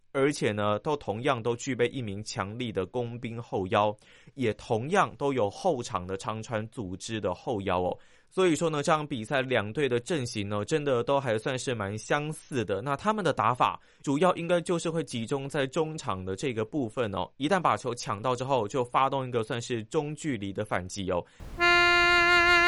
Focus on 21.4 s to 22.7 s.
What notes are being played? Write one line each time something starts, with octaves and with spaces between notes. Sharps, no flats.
F4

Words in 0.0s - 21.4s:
而且呢，都同样都具备一名强力的工兵后腰，也同样都有后场的长传组织的后腰哦。所以说呢，这场比赛两队的阵型呢，真的都还算是蛮相似的。那他们的打法主要应该就是会集中在中场的这个部分哦。一旦把球抢到之后，就发动一个算是中距离的反击哦，